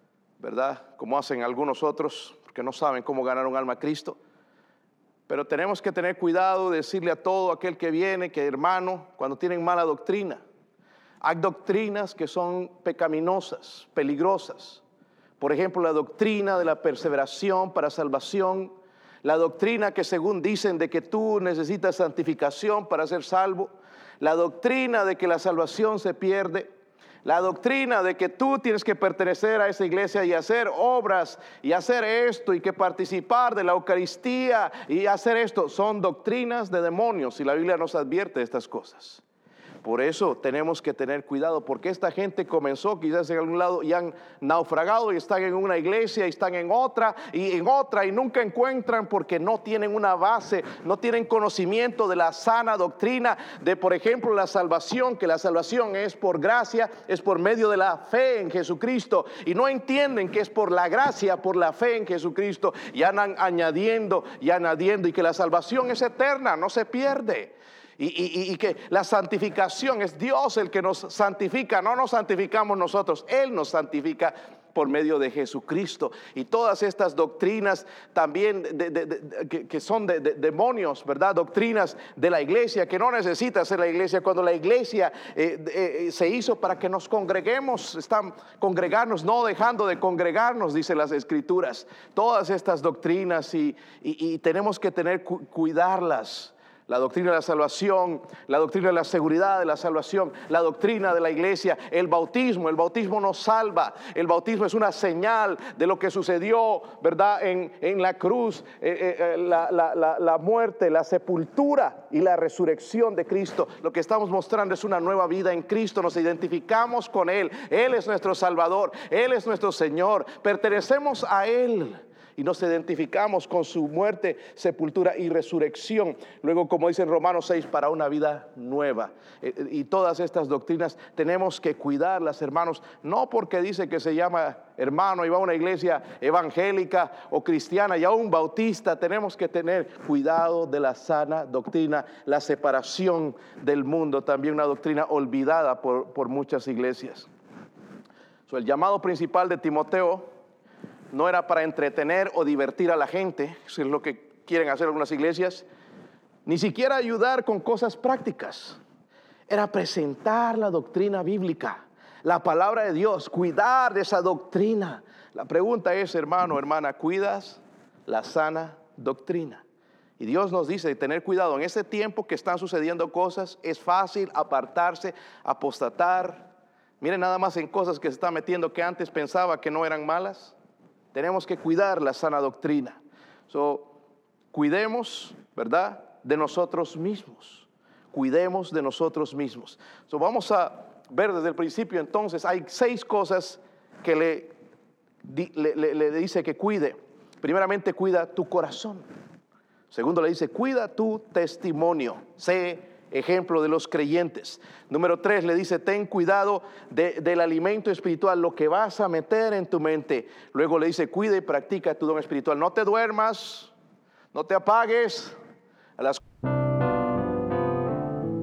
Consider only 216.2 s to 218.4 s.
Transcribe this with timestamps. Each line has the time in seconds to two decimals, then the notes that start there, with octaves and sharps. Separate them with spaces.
216.43 C2 C3 G3 D4
216.79 B1 B2 B3 D4 F4
217.15 G2 F3 B3
217.51 C3 F3 B3
217.86 D3 A3 C4
218.22 A2 E3